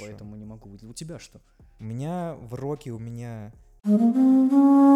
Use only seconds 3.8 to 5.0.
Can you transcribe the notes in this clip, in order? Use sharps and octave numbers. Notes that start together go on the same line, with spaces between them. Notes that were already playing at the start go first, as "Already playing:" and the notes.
G#3
A#3
C4
C#4